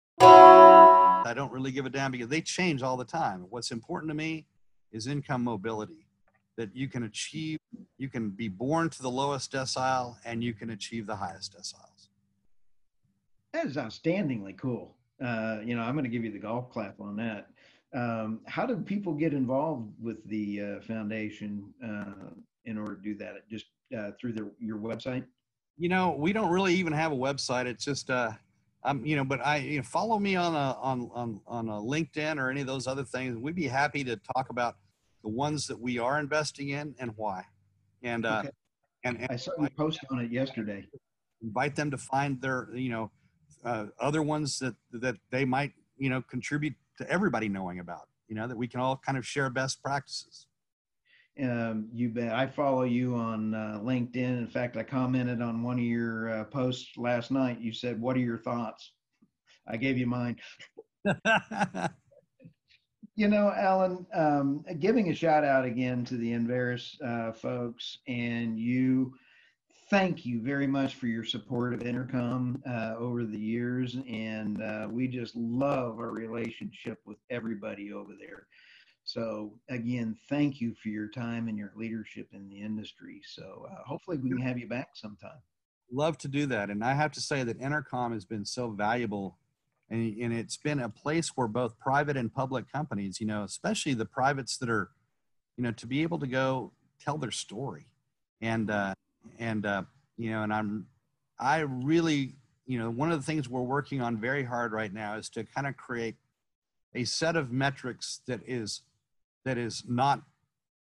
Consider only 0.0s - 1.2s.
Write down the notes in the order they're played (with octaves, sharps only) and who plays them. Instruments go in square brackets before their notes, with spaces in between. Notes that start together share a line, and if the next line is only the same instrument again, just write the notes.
[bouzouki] F#3 C#4 [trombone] E4 [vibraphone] B5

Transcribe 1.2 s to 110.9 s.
I don't really give a damn because they change all the time. What's important to me is income mobility that you can achieve, you can be born to the lowest decile and you can achieve the highest deciles. That is outstandingly cool. Uh, you know, I'm going to give you the golf clap on that. Um, how do people get involved with the uh, foundation uh, in order to do that? Just uh, through the, your website? You know, we don't really even have a website. It's just, uh, um, you know, but I you know, follow me on a on on on a LinkedIn or any of those other things. We'd be happy to talk about the ones that we are investing in and why. And, uh, okay. and, and I saw you post on it yesterday. Invite them to find their, you know, uh, other ones that, that they might, you know, contribute to everybody knowing about, you know, that we can all kind of share best practices. Um, you bet. I follow you on uh, LinkedIn. In fact, I commented on one of your uh, posts last night. You said, "What are your thoughts?" I gave you mine. You know, Allen, um, giving a shout out again to the Enverus uh, folks and you. Thank you very much for your support of EnerCom uh, over the years, and uh, we just love our relationship with everybody over there. So again, thank you for your time and your leadership in the industry. So uh, hopefully we can have you back sometime. Love to do that, and I have to say that EnerCom has been so valuable and, and it's been a place where both private and public companies you know especially the privates that are you know to be able to go tell their story and uh, and uh, you know and i'm i really you know one of the things we're working on very hard right now is to kind of create a set of metrics that is that is not